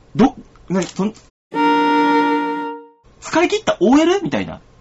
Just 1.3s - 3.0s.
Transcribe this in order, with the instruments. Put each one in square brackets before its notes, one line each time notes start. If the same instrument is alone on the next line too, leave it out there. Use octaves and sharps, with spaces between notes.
[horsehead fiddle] D4 A#4